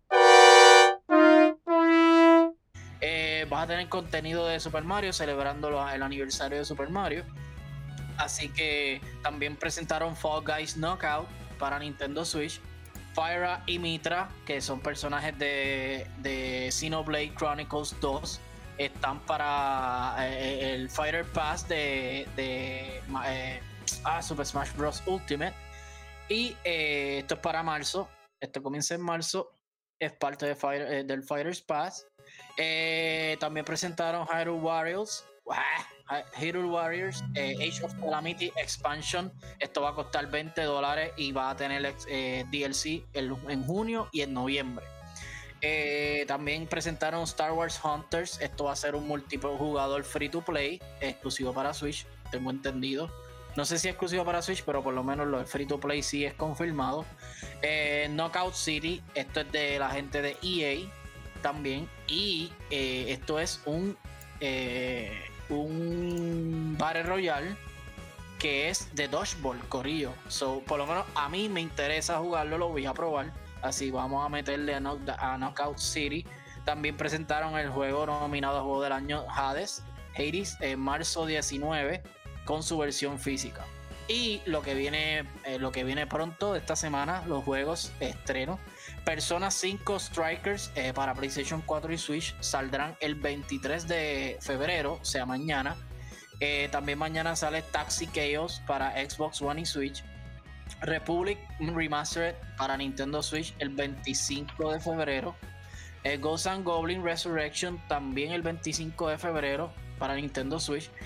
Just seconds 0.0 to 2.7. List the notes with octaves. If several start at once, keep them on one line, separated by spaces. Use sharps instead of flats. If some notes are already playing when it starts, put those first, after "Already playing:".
F#4 A#4 B4 D5 F#5 G5
D#4 F4
E4